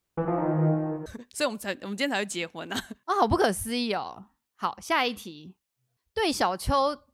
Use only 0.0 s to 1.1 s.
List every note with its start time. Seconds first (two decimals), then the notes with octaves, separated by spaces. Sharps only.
0.17 E3
0.28 F3
0.38 D#3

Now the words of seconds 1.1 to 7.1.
所以我们才我们今天才会结婚啊。啊，好不可思议哦！好，下一题，对小秋